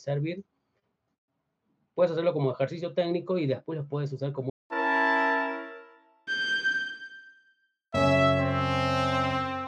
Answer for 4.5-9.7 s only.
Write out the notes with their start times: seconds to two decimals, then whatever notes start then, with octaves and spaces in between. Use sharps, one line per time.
4.71 C#4 E4 A#4 A5
6.29 G6
7.94 F#2 C#3 C#5 E5
8.39 C4